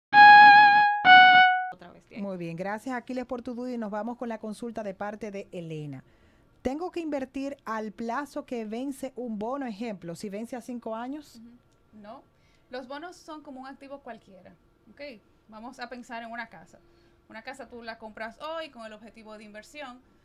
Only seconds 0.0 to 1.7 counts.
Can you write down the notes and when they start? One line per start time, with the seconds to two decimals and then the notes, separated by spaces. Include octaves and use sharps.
0.14 G#5
1.06 F#5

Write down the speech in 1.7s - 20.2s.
a través de ahí. Muy bien, gracias Aquiles por tu duda y nos vamos con la consulta de parte de Elena. ¿Tengo que invertir al plazo que vence un bono? Ejemplo, si vence a cinco años. No, los bonos son como un activo cualquiera. ¿ok? Vamos a pensar en una casa. Una casa tú la compras hoy con el objetivo de inversión,